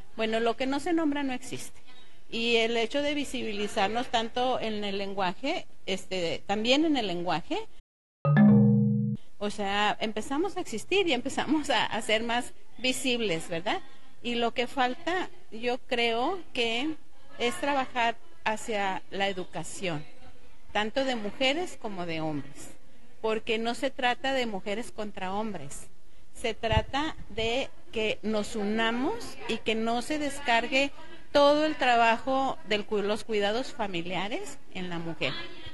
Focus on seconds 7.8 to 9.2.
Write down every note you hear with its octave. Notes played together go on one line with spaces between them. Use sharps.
D3
G#3
B2